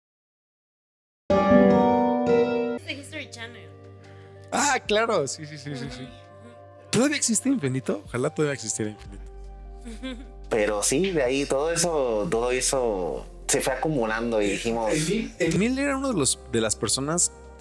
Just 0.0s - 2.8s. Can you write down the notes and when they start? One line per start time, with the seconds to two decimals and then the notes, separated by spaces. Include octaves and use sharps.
1.30 G3 C#4 G#4 D5
1.51 B3
1.70 A#4
2.26 A#4 E5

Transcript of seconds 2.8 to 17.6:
es de History Channel. Ah, claro, sí, sí, sí, sí, sí. ¿Todavía existe infinito? Ojalá todavía existiera infinito. Pero sí, de ahí todo eso, todo eso se fue acumulando y dijimos, Emil era uno de los de las personas